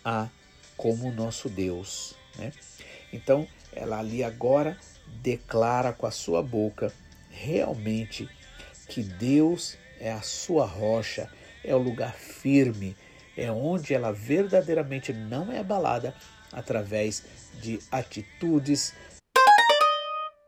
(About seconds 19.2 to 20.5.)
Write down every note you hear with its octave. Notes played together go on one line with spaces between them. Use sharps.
C5
G#5
A#5
D5
D#5